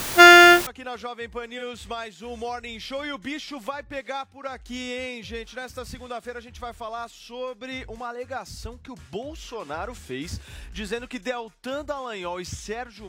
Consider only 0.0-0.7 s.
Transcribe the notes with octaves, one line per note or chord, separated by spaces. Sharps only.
F4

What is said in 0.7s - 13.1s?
aqui na Jovem Pan News mais um Morning Show e o bicho vai pegar por aqui, hein, gente? Nesta segunda-feira a gente vai falar sobre uma alegação que o Bolsonaro fez, dizendo que Deltan Dallagnol e Sérgio